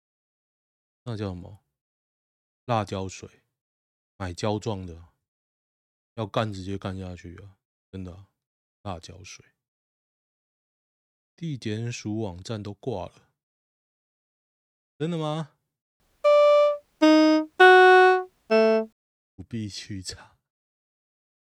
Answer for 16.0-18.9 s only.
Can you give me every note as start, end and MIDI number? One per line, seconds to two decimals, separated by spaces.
16.25 16.71 74
17.02 17.39 63
17.60 18.19 66
18.51 18.79 57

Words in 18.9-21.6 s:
不必去查。